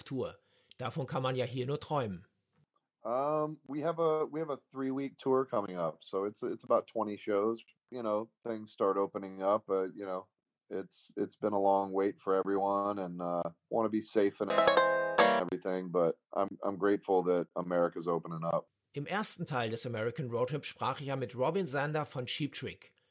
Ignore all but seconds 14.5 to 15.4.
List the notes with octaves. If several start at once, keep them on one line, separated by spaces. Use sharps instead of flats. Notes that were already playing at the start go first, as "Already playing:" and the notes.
Already playing: E3 G#3 C4
E5
C#5
C5
E3 G3 A#3 C#5